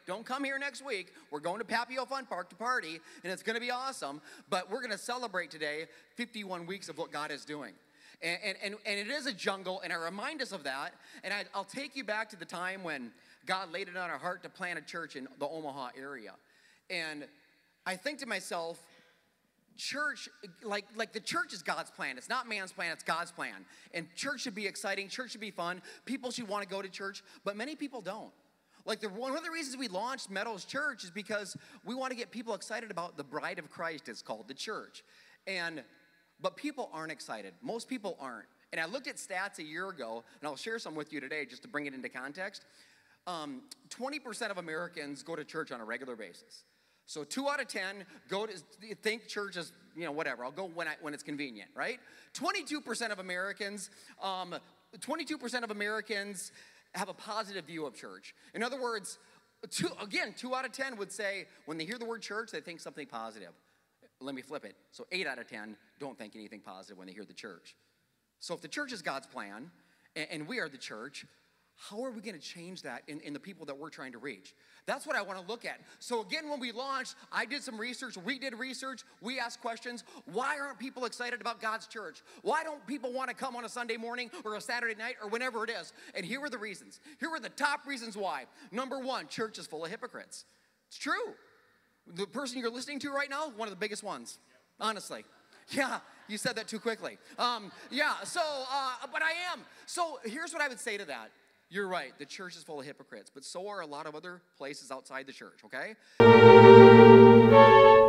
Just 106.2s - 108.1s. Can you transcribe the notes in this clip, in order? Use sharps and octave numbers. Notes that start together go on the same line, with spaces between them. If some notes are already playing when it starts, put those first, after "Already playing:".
Already playing: A#2 A3 G4 A#4
A4 C#5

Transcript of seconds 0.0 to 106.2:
Don't come here next week. We're going to papio fun park to party and it's going to be awesome but we're going to celebrate today 51 weeks of what god is doing and, and, and, and it is a jungle, and I remind us of that. And I, I'll take you back to the time when God laid it on our heart to plant a church in the Omaha area. And I think to myself, church like like the church is god's plan. It's not man's plan it's god's plan. And church should be exciting church should be fun. People should want to go to church but many people don't. Like the, one of the reasons we launched meadows church is because we want to get people excited about the bride of christ it's called the church. And but people aren't excited most people aren't and i looked at stats a year ago and i'll share some with you today just to bring it into context um, 20% of Americans go to church on a regular basis. So two out of 10 go to think church is, you know, whatever. I'll go when, I, when it's convenient, right? 22% of Americans, um, 22% of Americans have a positive view of church. In other words, two, again, two out of 10 would say when they hear the word church, they think something positive. Let me flip it. So eight out of 10 don't think anything positive when they hear the church. So if the church is God's plan, and, we are the church, how are we going to change that in, in the people that we're trying to reach? That's what I want to look at. So, again, when we launched, I did some research, we did research, we asked questions. Why aren't people excited about God's church? Why don't people want to come on a Sunday morning or a Saturday night or whenever it is? And here are the reasons. Here are the top reasons why. Number one, church is full of hypocrites. It's true. The person you're listening to right now, one of the biggest ones, honestly. Yeah, you said that too quickly. Um, yeah, so, uh, but I am. So here's what I would say to that you're right, the church is full of hypocrites, but so are a lot of other places outside the church, okay?